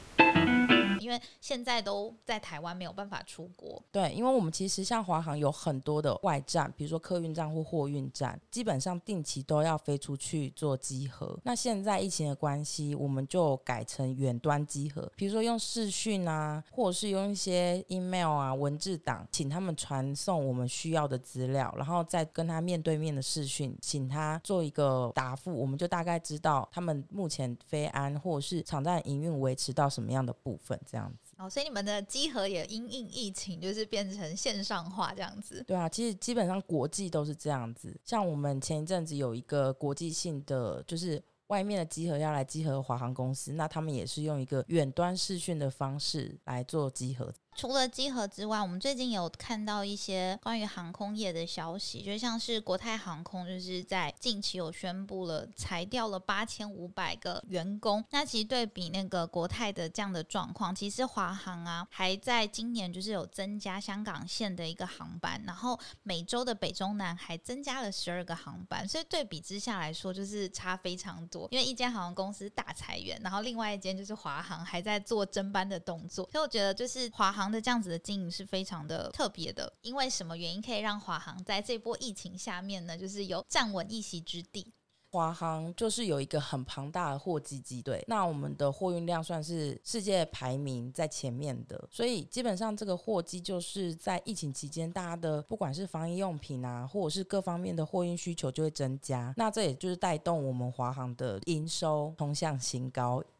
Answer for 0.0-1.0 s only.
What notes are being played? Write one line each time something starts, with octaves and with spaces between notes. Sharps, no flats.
E4 C5 A5
F#2 E3 D#4 E4
B3
A3 B3 E4 F4 D5
G3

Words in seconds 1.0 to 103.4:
因为现在都在台湾没有办法出国。对，因为我们其实像华航有很多的外站，比如说客运站或货运站，基本。上定期都要飞出去做集合。那现在疫情的关系，我们就改成远端集合，比如说用视讯啊，或者是用一些 email 啊文字档，请他们传送我们需要的资料，然后再跟他面对面的视讯，请他做一个答复，我们就大概知道他们目前飞安或者是场站营运维持到什么样的部分，这样子。哦，所以你们的集合也因应疫情，就是变成线上化这样子。对啊，其实基本上国际都是这样子。像我们前一阵子有一个国际性的，就是外面的集合要来集合华航公司，那他们也是用一个远端视讯的方式来做集合。除了机核之外，我们最近有看到一些关于航空业的消息，就像是国泰航空就是在近期有宣布了裁掉了八千五百个员工。那其实对比那个国泰的这样的状况，其实华航啊还在今年就是有增加香港线的一个航班，然后每周的北中南还增加了十二个航班。所以对比之下来说，就是差非常多。因为一间航空公司大裁员，然后另外一间就是华航还在做增班的动作。所以我觉得就是华航。的这样子的经营是非常的特别的，因为什么原因可以让华航在这波疫情下面呢，就是有站稳一席之地？华航就是有一个很庞大的货机机队，那我们的货运量算是世界排名在前面的，所以基本上这个货机就是在疫情期间，大家的不管是防疫用品啊，或者是各方面的货运需求就会增加，那这也就是带动我们华航的营收冲向新高。